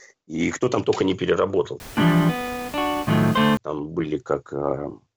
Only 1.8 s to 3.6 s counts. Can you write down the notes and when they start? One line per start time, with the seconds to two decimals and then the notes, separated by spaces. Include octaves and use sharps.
1.97 E3 F3 G3 A#3 C4 D4
2.29 B3
2.74 D4 F#4
3.07 A2 D#3 F3 F#3 A3
3.35 D3 A3 C5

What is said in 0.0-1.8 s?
И кто там только не переработал.